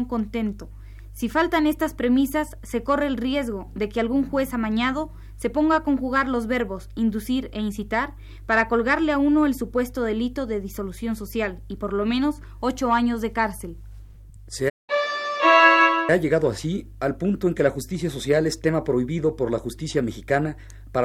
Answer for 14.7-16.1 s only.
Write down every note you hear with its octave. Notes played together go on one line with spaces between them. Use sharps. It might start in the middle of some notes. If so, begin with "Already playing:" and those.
D5
E4 C#5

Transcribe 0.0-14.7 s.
contento, si faltan estas premisas, se corre el riesgo de que algún juez amañado se ponga a conjugar los verbos inducir e incitar para colgarle a uno el supuesto delito de disolución social y por lo menos ocho años de cárcel. Se